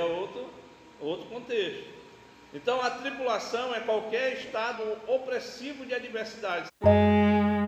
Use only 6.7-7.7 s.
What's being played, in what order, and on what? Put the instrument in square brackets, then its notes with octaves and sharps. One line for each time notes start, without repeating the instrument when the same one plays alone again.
[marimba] F#2 D#5 [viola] G#3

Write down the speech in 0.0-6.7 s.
é outro, outro contexto. Então a tribulação é qualquer estado opressivo de adversidade,